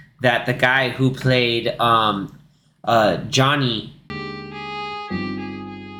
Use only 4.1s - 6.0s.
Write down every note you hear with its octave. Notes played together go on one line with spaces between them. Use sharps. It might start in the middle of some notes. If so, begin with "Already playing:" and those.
Already playing: D#2 D3 G#3 G4
G#4
G1 G2 F3 C4 D#4 G4
G#4
G#4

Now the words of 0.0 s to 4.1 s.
that the guy who played um, uh, Johnny.